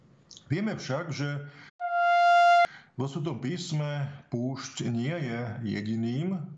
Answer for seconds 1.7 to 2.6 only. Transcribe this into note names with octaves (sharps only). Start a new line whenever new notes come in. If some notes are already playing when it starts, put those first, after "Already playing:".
F5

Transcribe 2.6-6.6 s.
vo Svetom písme púšť nie je jediným